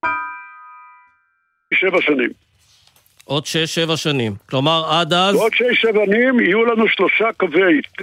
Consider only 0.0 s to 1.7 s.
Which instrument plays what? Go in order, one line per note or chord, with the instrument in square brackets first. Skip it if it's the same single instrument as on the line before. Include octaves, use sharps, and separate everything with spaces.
[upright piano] B5 D#6 F6 G6 D7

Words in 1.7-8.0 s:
6-7 שנים. עוד שש-שבע שנים. כלומר, עד אז... עוד שש-שבע שנים יהיו לנו שלושה קווי